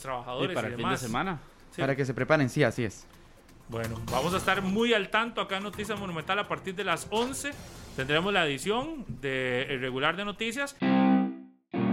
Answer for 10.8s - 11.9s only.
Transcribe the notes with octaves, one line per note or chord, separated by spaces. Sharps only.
G3 C4 E4 G4
B2 G3 A#3 C#4 F4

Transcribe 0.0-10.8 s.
trabajadores. para y el fin de semana. Sí. Para que se preparen, sí, así es. Bueno, vamos a estar muy al tanto acá en Noticias Monumental a partir de las 11. Tendremos la edición de el regular de noticias.